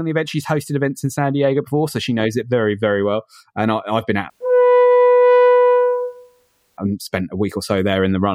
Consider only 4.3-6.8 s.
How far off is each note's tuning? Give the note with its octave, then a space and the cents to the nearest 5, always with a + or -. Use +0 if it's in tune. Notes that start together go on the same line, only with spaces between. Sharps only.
B4 +0